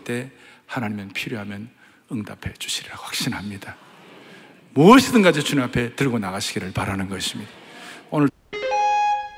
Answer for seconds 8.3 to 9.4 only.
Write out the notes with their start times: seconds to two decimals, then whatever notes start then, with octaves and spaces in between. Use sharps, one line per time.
8.54 G#4
8.62 C5
8.71 G#5